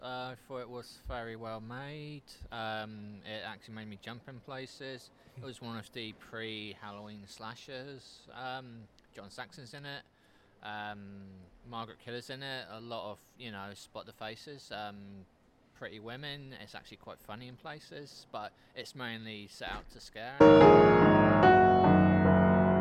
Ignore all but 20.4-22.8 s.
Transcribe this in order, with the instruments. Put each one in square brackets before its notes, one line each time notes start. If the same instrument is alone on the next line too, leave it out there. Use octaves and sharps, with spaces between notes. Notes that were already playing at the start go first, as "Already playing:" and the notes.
Already playing: [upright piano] A#1 G#2 D#3 A#4 C#5
A#1 G#4
G#2 D#3
F#1 F#4
F#2 D#3
F#1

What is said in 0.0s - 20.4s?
Uh, I thought it was very well made. Um, it actually made me jump in places. It was one of the pre-Halloween slashers. Um, John Saxon's in it. Um, Margaret Kidder's in it. A lot of you know spot the faces. Um, pretty women. It's actually quite funny in places, but it's mainly set out to scare.